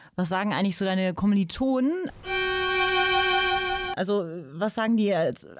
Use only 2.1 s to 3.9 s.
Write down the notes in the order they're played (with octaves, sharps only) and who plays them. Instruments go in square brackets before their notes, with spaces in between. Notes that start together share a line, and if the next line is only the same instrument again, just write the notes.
[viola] F#4 G5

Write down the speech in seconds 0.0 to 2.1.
was sagen eigentlich so deine Kommilitonen?